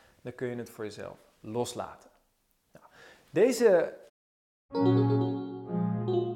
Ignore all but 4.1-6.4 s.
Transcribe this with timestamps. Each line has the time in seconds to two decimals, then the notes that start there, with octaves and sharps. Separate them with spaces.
4.74 A#2 F#3 C#4 A#4
4.86 F#4
4.97 G#4
5.10 G#4
5.21 F#4
5.67 A#2 F3 G#3
6.08 F#4
6.13 F4